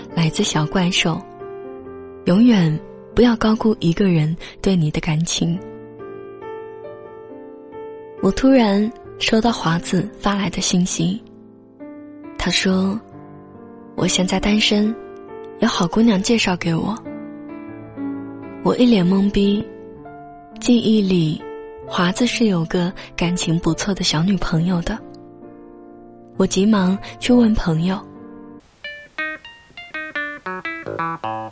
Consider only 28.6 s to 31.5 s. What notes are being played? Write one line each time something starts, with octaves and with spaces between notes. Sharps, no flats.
D5
D#4
A#5
F5
D#4
D4
F#3
E4
G#1
E3
A2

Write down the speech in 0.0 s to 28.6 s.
来自小怪兽。永远不要高估一个人对你的感情。我突然收到华子发来的信息，他说：“我现在单身，有好姑娘介绍给我。”我一脸懵逼，记忆里。华子是有个感情不错的小女朋友的。我急忙去问朋友，